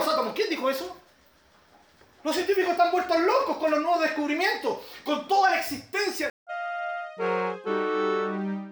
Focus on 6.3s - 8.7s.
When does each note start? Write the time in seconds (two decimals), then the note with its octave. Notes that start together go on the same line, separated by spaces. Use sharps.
6.49 D#5 F5
7.19 F#3 G#4 A#4 C5 G#5
7.66 G3 D#4 F#4 G4 A4